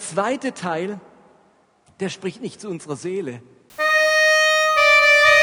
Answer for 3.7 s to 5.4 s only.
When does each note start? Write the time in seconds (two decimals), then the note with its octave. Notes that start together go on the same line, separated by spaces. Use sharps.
3.80 D#5
4.77 D5
5.02 D5
5.26 D#5